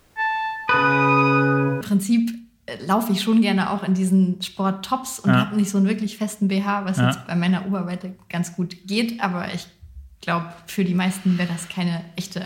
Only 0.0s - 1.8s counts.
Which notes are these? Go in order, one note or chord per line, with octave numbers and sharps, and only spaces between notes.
A5
C#3 B4 D#6